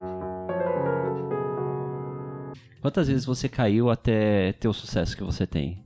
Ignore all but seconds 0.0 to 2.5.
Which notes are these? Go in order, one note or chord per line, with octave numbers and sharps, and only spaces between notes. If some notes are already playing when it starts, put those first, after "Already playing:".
Already playing: F#2
F#2
F3 C#5
C5
B4
C#3
A#4
F#3 A4
B2 G#4
C#2 F#4